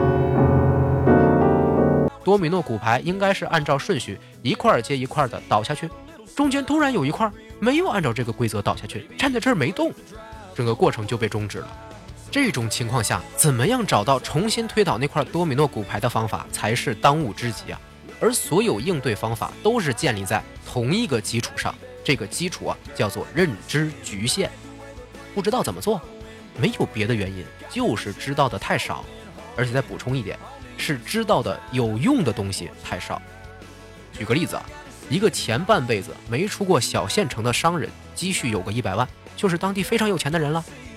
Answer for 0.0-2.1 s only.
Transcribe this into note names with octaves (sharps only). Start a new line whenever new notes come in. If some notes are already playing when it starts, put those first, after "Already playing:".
Already playing: F1 D#2 C#3 F#4
F1 D#2 C#3
F2 D3 F#3 A#3 D#4 F#4
G4
F2 D3 F#3 A#3 D#4 F#4